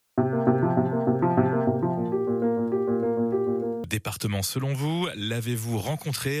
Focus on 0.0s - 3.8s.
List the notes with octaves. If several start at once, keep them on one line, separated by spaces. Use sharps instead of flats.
C3
A#3
C3
F3
C3
A#3
C3
F3
C3
A#3
C3
F3
A#2
G4
A#2
A#3
A#2
G4
A#2
A#3
A#2
G4
A#2
A#3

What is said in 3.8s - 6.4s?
département selon vous? L'avez-vous rencontré?